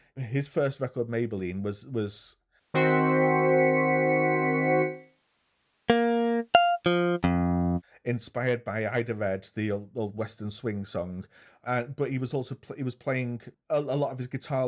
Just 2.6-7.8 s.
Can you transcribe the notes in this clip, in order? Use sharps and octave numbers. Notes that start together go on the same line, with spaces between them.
D#3 C4 F#4 C5 B6 C#7
A#3
F5
F3
F2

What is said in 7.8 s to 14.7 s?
inspired by Ida Red, the old, old Western swing song. Uh, but he was also pl- he was playing a, a, lot of his guitar